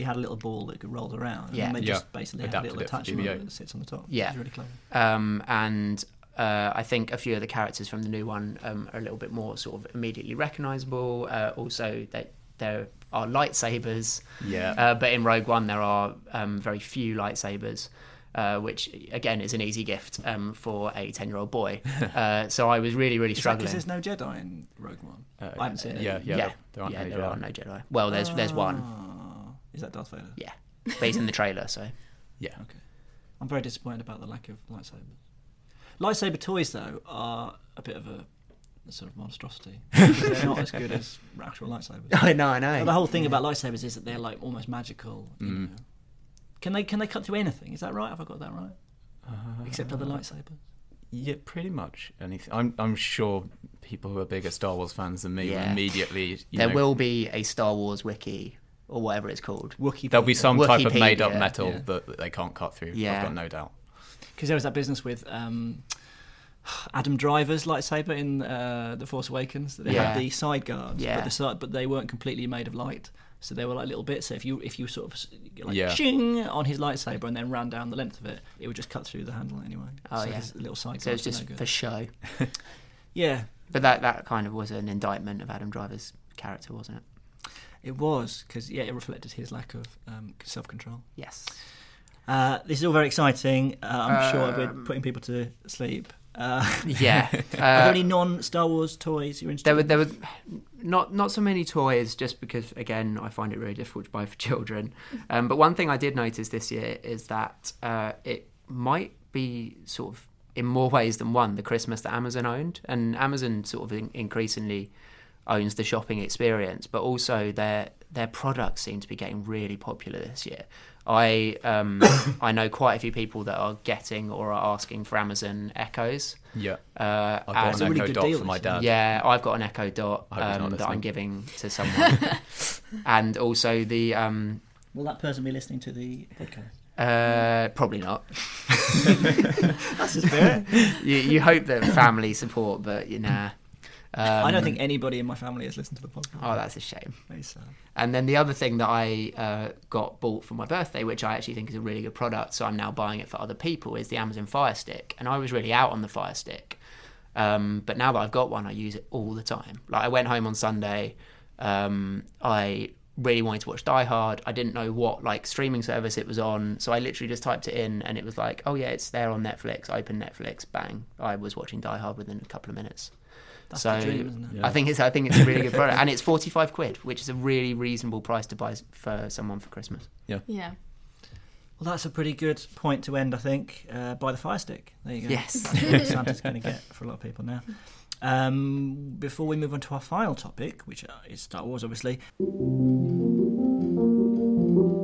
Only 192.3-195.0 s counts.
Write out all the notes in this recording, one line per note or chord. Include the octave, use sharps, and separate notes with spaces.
G3
C3
C4
F3
A#3
G3
C4
F3
A#3
G3
A#3
F3
G3